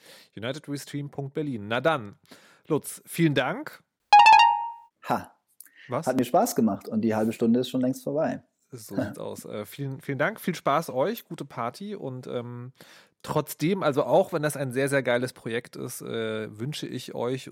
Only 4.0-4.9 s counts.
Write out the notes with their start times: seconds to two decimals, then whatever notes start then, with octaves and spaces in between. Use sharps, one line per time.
4.13 G#5
4.19 A#5
4.26 A5
4.33 G#5
4.39 A#5